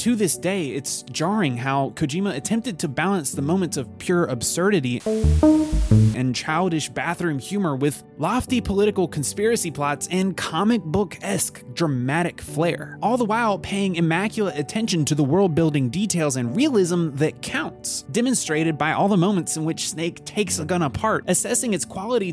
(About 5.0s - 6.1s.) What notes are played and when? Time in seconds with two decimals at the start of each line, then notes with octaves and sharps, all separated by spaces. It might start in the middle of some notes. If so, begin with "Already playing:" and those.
5.06 A3
5.24 D#2
5.43 D#4
5.72 G#1
5.91 A2